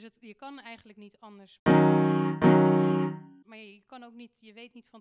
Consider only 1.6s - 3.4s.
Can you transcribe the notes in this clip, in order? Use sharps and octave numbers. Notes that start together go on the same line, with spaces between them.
D#3 F#3 C#4
D#3 F#3 C#4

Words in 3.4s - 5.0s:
Maar je kan ook niet, je weet niet van